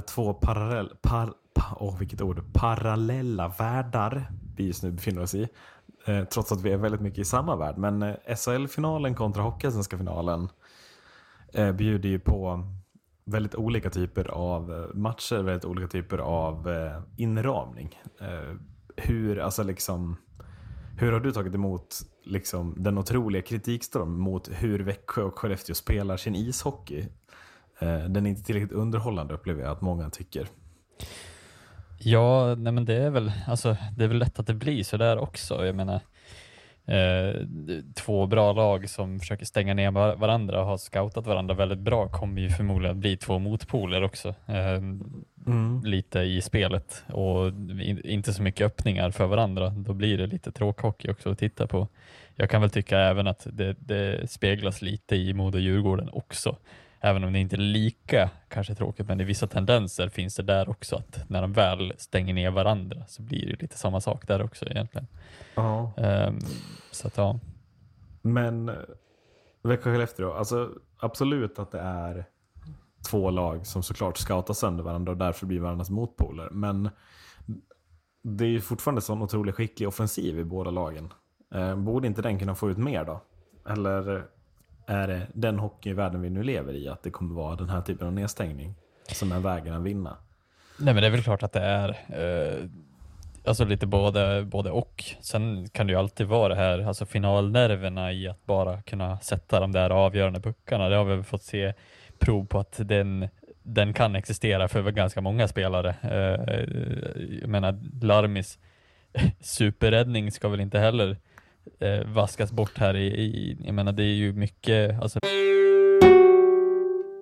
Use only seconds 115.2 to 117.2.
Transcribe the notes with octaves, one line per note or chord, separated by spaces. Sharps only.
G3
F#4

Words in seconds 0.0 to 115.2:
två parallell, par, pa, åh, vilket ord, parallella världar vi just nu befinner oss i. Eh, trots att vi är väldigt mycket i samma värld. Men eh, SHL-finalen kontra Hockeyallsvenska finalen eh, bjuder ju på väldigt olika typer av eh, matcher, väldigt olika typer av eh, inramning. Eh, hur, alltså liksom... Hur har du tagit emot liksom, den otroliga kritikstorm mot hur Växjö och Skellefteå spelar sin ishockey? Eh, den är inte tillräckligt underhållande upplever jag att många tycker. Ja, nej men det är väl, alltså, det är väl lätt att det blir så där också. Jag menar, eh, två bra lag som försöker stänga ner var- varandra och har scoutat varandra väldigt bra kommer ju förmodligen bli två motpoler också. Eh, Lite i spelet och in, inte så mycket öppningar för varandra. Då blir det lite tråkhockey också att titta på. Jag kan väl tycka även att det, det speglas lite i Modo Djurgården också. Även om det inte är lika kanske tråkigt, men i vissa tendenser finns det där också att när de väl stänger ner varandra så blir det lite samma sak där också egentligen. Ja. Ehm, så att ja, Men eh, Växjö och Skellefteå, alltså absolut att det är två lag som såklart scoutar sönder varandra och därför blir varandras motpoler. Men det är ju fortfarande sån otroligt skicklig offensiv i båda lagen. Eh, borde inte den kunna få ut mer då? Eller är det den hockeyvärlden vi nu lever i, att det kommer vara den här typen av nedstängning som är vägen att vinna? Nej men det är väl klart att det är eh, alltså lite både, både och. Sen kan det ju alltid vara det här, alltså finalnerverna i att bara kunna sätta de där avgörande puckarna. Det har vi väl fått se prov på att den, den kan existera för ganska många spelare. Eh, eh jag menar Larmis superräddning ska väl inte heller eh, vaskas bort här i, i, jag menar det är ju mycket, alltså